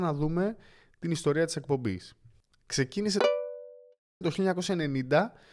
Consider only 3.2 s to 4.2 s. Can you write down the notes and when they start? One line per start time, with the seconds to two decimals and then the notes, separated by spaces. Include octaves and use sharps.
3.21 B4 D5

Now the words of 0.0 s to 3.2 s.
να δούμε την ιστορία της εκπομπής. Ξεκίνησε